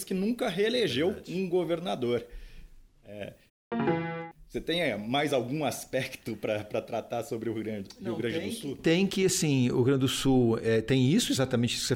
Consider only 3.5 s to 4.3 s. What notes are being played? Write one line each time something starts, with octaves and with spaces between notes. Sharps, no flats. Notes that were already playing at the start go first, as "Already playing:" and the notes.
A#3
C#3
E3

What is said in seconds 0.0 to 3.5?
que nunca reelegeu um governador. É,